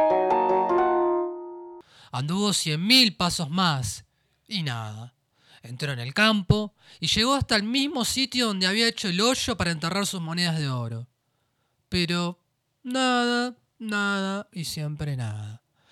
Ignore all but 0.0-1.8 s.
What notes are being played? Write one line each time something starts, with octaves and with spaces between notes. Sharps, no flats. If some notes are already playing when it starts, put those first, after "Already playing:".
Already playing: D#4 G#5
F#3
A#3 A5
F#3
F4
F#5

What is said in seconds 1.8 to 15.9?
Anduvo cien mil pasos más. Y nada. Entró en el campo y llegó hasta el mismo sitio donde había hecho el hoyo para enterrar sus monedas de oro. Pero nada, nada y siempre nada.